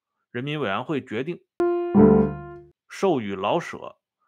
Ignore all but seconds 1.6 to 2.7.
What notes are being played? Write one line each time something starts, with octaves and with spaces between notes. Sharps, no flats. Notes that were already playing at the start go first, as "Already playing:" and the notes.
Already playing: F4
D2 D3 G3